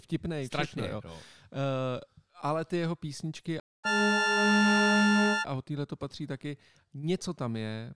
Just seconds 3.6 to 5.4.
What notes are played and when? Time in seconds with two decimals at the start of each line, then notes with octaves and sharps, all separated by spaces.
3.85 G#3 A5 F6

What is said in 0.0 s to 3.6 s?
vtipný, Strašně, všechno, jo. no. Uh, ale ty jeho písničky